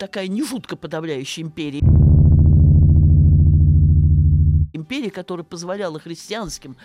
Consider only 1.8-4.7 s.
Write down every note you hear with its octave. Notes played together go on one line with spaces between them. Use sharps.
F1 D2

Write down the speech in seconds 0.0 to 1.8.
такая не жутко подавляющая империя,